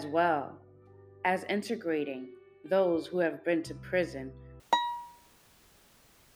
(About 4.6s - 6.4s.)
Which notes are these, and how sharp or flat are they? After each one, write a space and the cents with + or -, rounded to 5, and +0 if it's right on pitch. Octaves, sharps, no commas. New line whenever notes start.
A#5 +45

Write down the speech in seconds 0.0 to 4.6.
well as integrating those who have been to prison